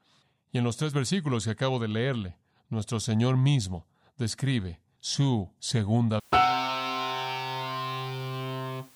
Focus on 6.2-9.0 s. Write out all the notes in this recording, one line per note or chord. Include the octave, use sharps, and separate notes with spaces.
C3 F#5 E6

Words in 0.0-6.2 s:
Y en los tres versículos que acabo de leerle, nuestro Señor mismo describe su segunda